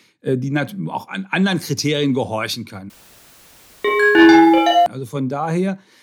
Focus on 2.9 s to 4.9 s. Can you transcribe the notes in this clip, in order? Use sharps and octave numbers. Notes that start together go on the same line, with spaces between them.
G#4
G#6
E4
G#5
C5
F5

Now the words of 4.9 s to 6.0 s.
Also von daher,